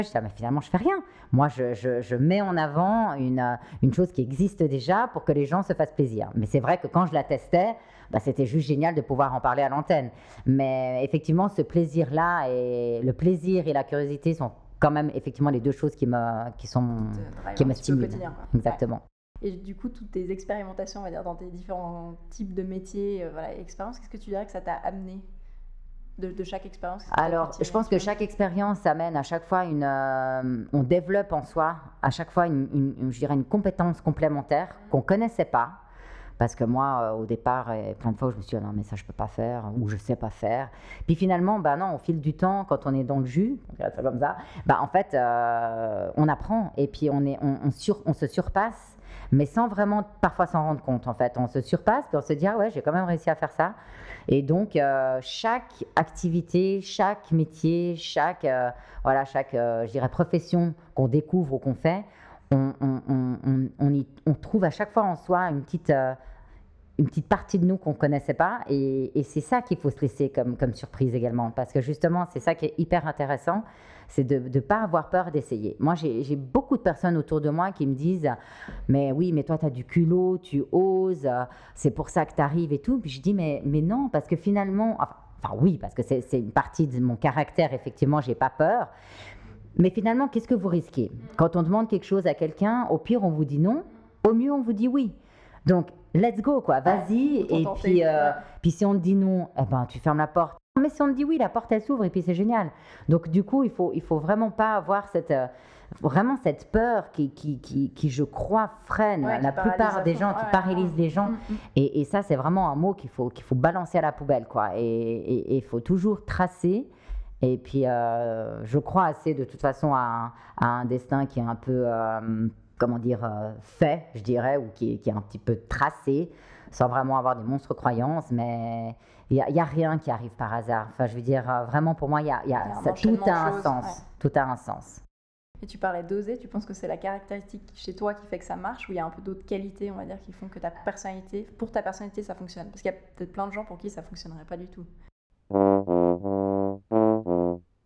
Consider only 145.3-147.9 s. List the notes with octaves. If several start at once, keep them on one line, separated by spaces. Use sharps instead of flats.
G2
F2
G2
A2
F2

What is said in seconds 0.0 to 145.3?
Je disais ah, mais finalement je fais rien. Moi je, je, je mets en avant une, euh, une chose qui existe déjà pour que les gens se fassent plaisir. Mais c'est vrai que quand je la testais, bah, c'était juste génial de pouvoir en parler à l'antenne. Mais effectivement ce plaisir là et le plaisir et la curiosité sont quand même effectivement les deux choses qui me qui sont qui me stimulent. Exactement. Et du coup, toutes tes expérimentations, on va dire, dans tes différents types de métiers, euh, voilà, expériences, qu'est-ce que tu dirais que ça t'a amené de, chaque expérience? Alors, je pense que chaque expérience amène à chaque fois une. Euh, on développe en soi à chaque fois une, je dirais une compétence complémentaire qu'on connaissait pas. Parce que moi, euh, au départ, plein de fois, je me suis dit, ah non, mais ça, je peux pas faire, ou je sais pas faire. Puis finalement, bah non, au fil du temps, quand on est dans le jus, on comme ça, bah en fait, on apprend, et puis on, est, on, sur, on se surpasse mais sans vraiment parfois s'en rendre compte en fait. On se surpasse puis on se dit ah ouais j'ai quand même réussi à faire ça. Et donc euh, chaque activité, chaque métier, chaque euh, voilà chaque euh, je profession qu'on découvre ou qu'on fait, on, trouve à chaque fois en soi une petite une petite partie de nous qu'on connaissait pas. Et, et c'est ça qu'il faut se laisser comme, comme surprise également. Parce que justement c'est ça qui est hyper intéressant c'est de ne pas avoir peur d'essayer. Moi j'ai beaucoup de personnes autour de moi qui me disent mais oui mais toi tu as du culot tu oses c'est pour ça que tu arrives et tout. Puis je dis mais, mais non parce que finalement enfin, enfin oui parce que c'est une partie de mon caractère effectivement j'ai pas peur mais finalement qu'est-ce que vous risquez? Quand on demande quelque chose à quelqu'un au pire on vous dit non au mieux on vous dit oui donc let's go, quoi. Vas-y. et puis, euh, puis si on te dit non, eh ben, tu fermes la porte. Mais si on te dit oui, la porte elle s'ouvre et puis c'est génial. Donc du coup, il faut, il faut vraiment pas avoir cette, euh, vraiment cette peur qui, qui, qui, qui je crois, freine la plupart des gens, qui paralyse les gens. Mm, mm. Et, et, ça, c'est vraiment un mot qu'il faut, qu'il faut balancer à la poubelle, quoi. Et il faut toujours tracer. Et puis, euh, je crois assez de toute façon à, à, un destin qui est un peu comment dire, euh, fait, je dirais, ou qui, qui, est un petit peu tracé, sans vraiment avoir des monstres croyances, mais il n'y a, rien qui arrive par hasard. Enfin, je veux dire, euh, vraiment pour moi, y a, y a, ça, tout a un sens. Tout a un sens. Et tu parlais d'oser, tu penses que c'est la caractéristique chez toi qui fait que ça marche ou il y a un peu d'autres qualités, on va dire, qui font que ta personnalité, pour ta personnalité, ça fonctionne? Parce qu'il y a peut-être plein de gens pour qui ça fonctionnerait pas du tout.